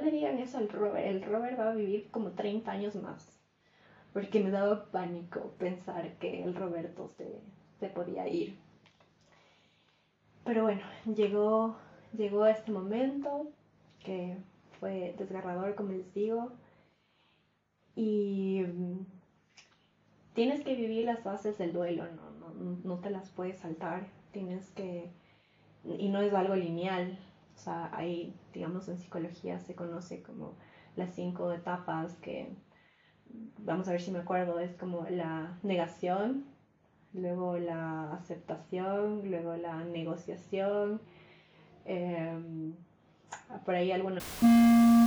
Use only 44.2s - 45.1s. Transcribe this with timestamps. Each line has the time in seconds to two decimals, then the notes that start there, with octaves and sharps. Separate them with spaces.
44.42 A#3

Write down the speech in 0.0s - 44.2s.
le digan eso al Robert, el Robert va a vivir como 30 años más. Porque me daba pánico pensar que el Roberto se, se podía ir. Pero bueno, llegó, llegó este momento que fue desgarrador, como les digo. Y tienes que vivir las fases del duelo, ¿no? no, te las puedes saltar, tienes que, y no es algo lineal, o sea, ahí, digamos, en psicología se conoce como las cinco etapas que, vamos a ver si me acuerdo, es como la negación, luego la aceptación, luego la negociación, em, por ahí alguna